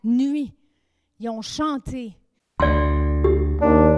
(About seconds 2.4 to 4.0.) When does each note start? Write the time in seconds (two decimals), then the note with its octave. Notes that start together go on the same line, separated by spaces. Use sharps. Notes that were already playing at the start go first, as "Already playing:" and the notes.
2.60 D2 D5 C6
3.24 G4
3.61 D#2 D4